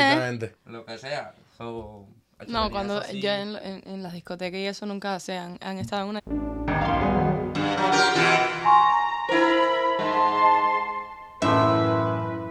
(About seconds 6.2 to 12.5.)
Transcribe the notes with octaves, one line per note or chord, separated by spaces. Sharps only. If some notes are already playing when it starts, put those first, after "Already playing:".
A1 D4
G#1 D#2
B1 F#2 F5 C6
G3 B3 G#4
D#3 F#3
G2
F#3
F4 G4 A#4
B2 E3 F4
G#5 A#5 C6 C#6
E4 A#4 C5 B5
G#2 G#3 A5 C6
F#2 A2 E3 E4 B4 E5 C6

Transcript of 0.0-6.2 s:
exactamente. lo que sea. So, No, cuando así. yo en, en, en las discotecas y eso nunca se han, han estado en una